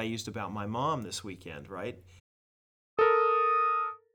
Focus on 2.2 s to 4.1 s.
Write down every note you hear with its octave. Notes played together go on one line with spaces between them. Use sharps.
A4 A#4 D#6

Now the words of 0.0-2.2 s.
used about my mom this weekend, right?